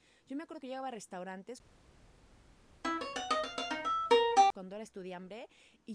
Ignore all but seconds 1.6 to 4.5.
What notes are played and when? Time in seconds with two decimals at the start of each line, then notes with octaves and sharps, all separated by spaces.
2.85 E4
3.01 C#5
3.16 F#5
3.31 D#5
3.43 F5
3.58 F5
3.71 D#4
3.85 E5
4.11 A#4
4.37 G4